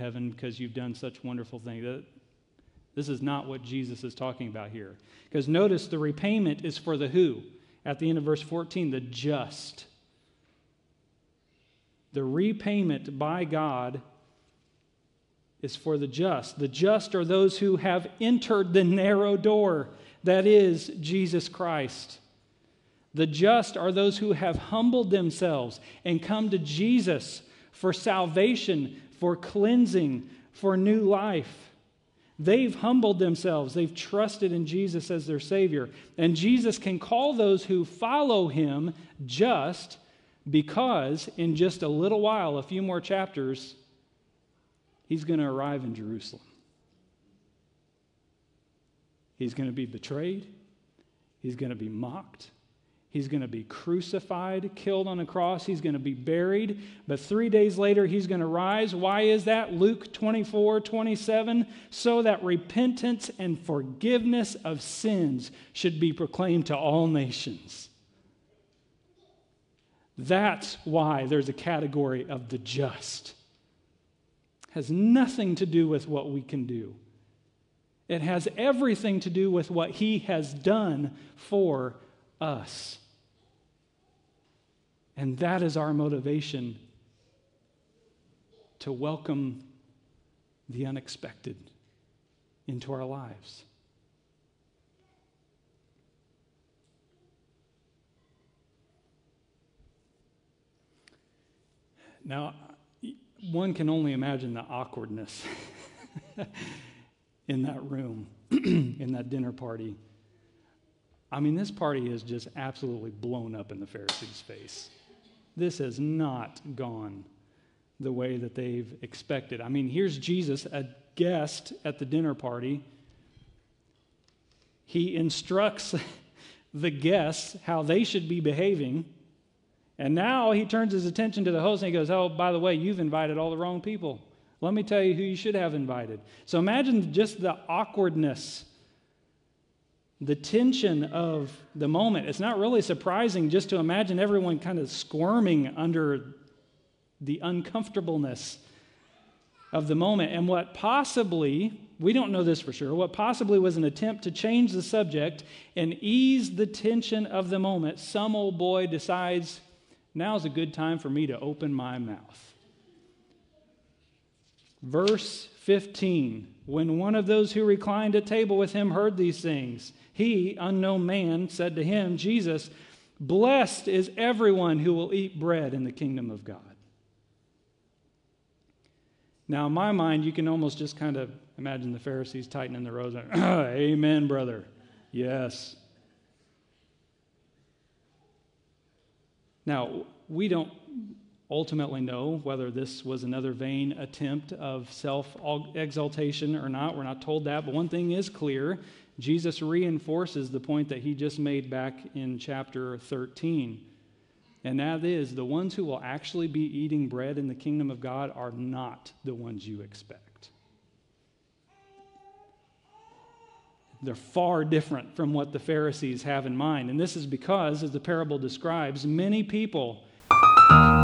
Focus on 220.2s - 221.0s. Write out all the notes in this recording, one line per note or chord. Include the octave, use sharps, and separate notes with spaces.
D6
D#6
E6
D#2 D#3 D#6 F6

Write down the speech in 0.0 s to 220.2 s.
heaven because you've done such wonderful things. This is not what Jesus is talking about here. Because notice the repayment is for the who? At the end of verse 14, the just. The repayment by God is for the just. The just are those who have entered the narrow door, that is, Jesus Christ. The just are those who have humbled themselves and come to Jesus for salvation, for cleansing, for new life. They've humbled themselves. They've trusted in Jesus as their Savior. And Jesus can call those who follow him just because in just a little while, a few more chapters, he's going to arrive in Jerusalem. He's going to be betrayed, he's going to be mocked, He's going to be crucified, killed on a cross. He's going to be buried. But three days later, he's going to rise. Why is that? Luke 24, 27. So that repentance and forgiveness of sins should be proclaimed to all nations. That's why there's a category of the just. It Has nothing to do with what we can do. It has everything to do with what he has done for us. And that is our motivation to welcome the unexpected into our lives. Now, one can only imagine the awkwardness in that room, in that dinner party. I mean, this party is just absolutely blown up in the Pharisees' face. This has not gone the way that they've expected. I mean, here's Jesus, a guest at the dinner party. He instructs the guests how they should be behaving. And now he turns his attention to the host and he goes, Oh, by the way, you've invited all the wrong people. Let me tell you who you should have invited. So imagine just the awkwardness, the tension of the moment. It's not really surprising just to imagine everyone kind of squirming under the uncomfortableness of the moment. And what possibly, we don't know this for sure, what possibly was an attempt to change the subject and ease the tension of the moment, some old boy decides now's a good time for me to open my mouth. Verse 15 When one of those who reclined at table with him heard these things, he, unknown man, said to him, Jesus, Blessed is everyone who will eat bread in the kingdom of God. Now, in my mind, you can almost just kind of imagine the Pharisees tightening their rows. Amen, brother. Yes. Now, we don't ultimately know whether this was another vain attempt of self exaltation or not. We're not told that. But one thing is clear Jesus reinforces the point that he just made back in chapter 13. And that is the ones who will actually be eating bread in the kingdom of God are not the ones you expect. They're far different from what the Pharisees have in mind. And this is because, as the parable describes, many people